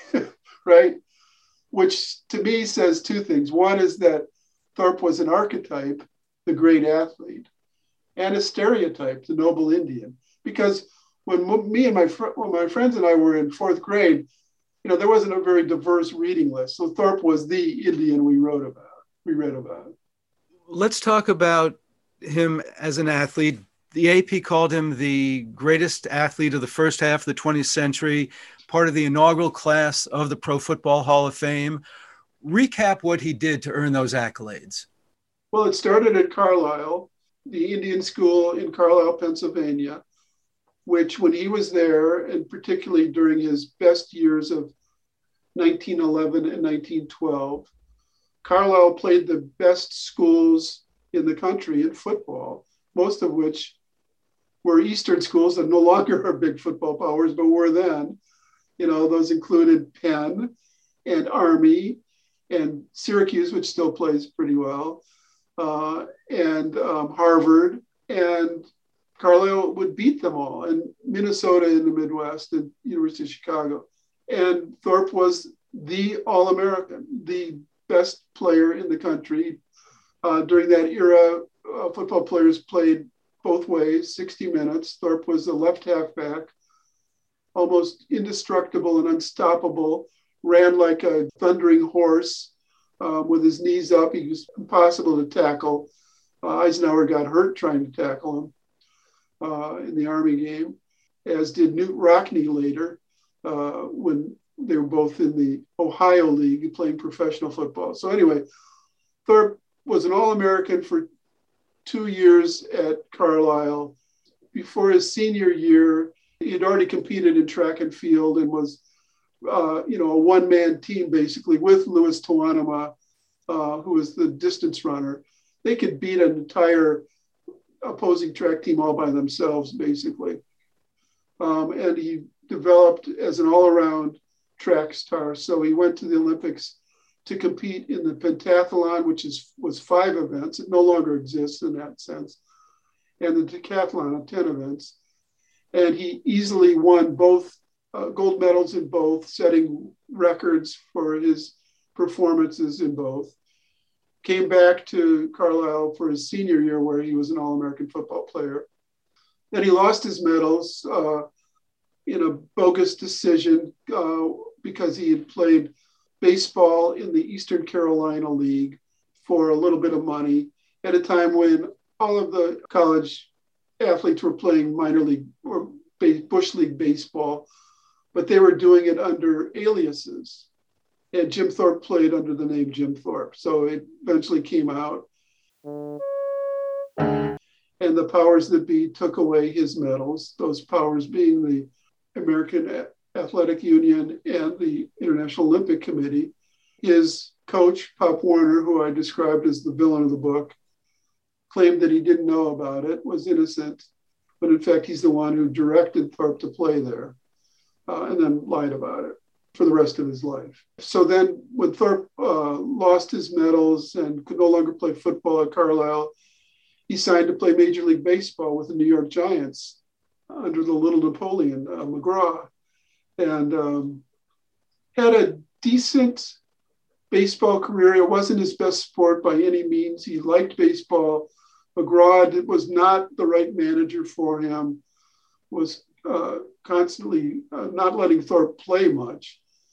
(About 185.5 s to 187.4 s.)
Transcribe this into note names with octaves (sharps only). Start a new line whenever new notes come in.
D3
C#5
D2 D3 D#3 G#4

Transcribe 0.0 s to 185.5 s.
right? Which to me says two things. One is that Thorpe was an archetype, the great athlete, and a stereotype, the noble Indian, because when me and my fr- my friends and I were in fourth grade, you know, there wasn't a very diverse reading list. So Thorpe was the Indian we wrote about. We read about. Let's talk about him as an athlete. The AP called him the greatest athlete of the first half of the 20th century, part of the inaugural class of the Pro Football Hall of Fame. Recap what he did to earn those accolades. Well, it started at Carlisle, the Indian school in Carlisle, Pennsylvania which when he was there, and particularly during his best years of 1911 and 1912, Carlisle played the best schools in the country in football, most of which were Eastern schools that no longer are big football powers, but were then. You know, those included Penn and Army and Syracuse, which still plays pretty well, uh, and um, Harvard and Carlisle would beat them all, and Minnesota in the Midwest and University of Chicago. And Thorpe was the All American, the best player in the country. Uh, during that era, uh, football players played both ways, 60 minutes. Thorpe was the left halfback, almost indestructible and unstoppable, ran like a thundering horse uh, with his knees up. He was impossible to tackle. Uh, Eisenhower got hurt trying to tackle him uh, in the Army game, as did Knute Rockne later uh, when they were both in the Ohio League playing professional football. So, anyway, Thorpe was an All American for two years at Carlisle. Before his senior year, he had already competed in track and field and was, uh, you know, a one man team basically with Louis Tewanima, uh, who was the distance runner. They could beat an entire opposing track team all by themselves, basically. Um, and he developed as an all around track star. So he went to the Olympics to compete in the pentathlon, which is was five events. It no longer exists in that sense, and the decathlon of ten events. And he easily won both uh, gold medals in both, setting records for his performances in both came back to Carlisle for his senior year, where he was an All American football player. Then he lost his medals uh, in a bogus decision uh, because he had played baseball in the Eastern Carolina League for a little bit of money at a time when all of the college athletes were playing minor league or bush league baseball, but they were doing it under aliases and Jim Thorpe played under the name Jim Thorpe. So it eventually came out,